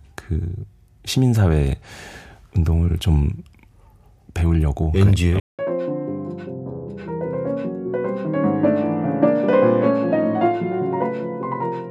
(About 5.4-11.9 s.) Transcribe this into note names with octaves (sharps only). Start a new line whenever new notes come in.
C#5
F3 C4 C5
D3
G2
F3
C3
E2
G3
E3 A#4
C3 B4
C5
A#3 C#4 C#5
F#3
B2
B4
G3 C4 C5
D#3
C#4 C#5
G#2
A3 D4 D5
E3
C#3
A#3 D4 D5
G3
B4
C4 C5
A#2
A3 C#4 C#5
F3
D#4 D#5
A2
F#5
A3 F4 F5
F#3
F#4 F#5
C#3
A#5
A3 B4 B5
F3
C3 C6
B5
F3 A#4 A#5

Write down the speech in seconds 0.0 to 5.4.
그 시민사회 운동을 좀 배우려고 NGO?